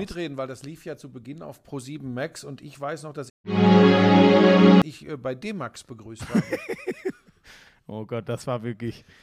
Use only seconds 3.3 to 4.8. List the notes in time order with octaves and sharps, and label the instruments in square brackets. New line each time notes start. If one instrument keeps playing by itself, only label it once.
[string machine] G#2 F#3 C#4 G#4